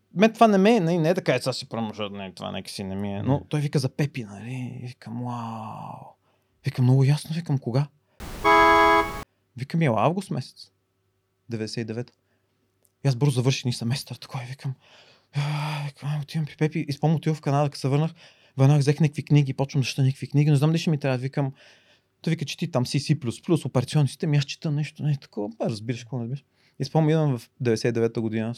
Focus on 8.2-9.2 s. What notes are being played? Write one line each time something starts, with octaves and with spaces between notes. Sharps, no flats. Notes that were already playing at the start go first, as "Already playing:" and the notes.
E4 G#4 C#6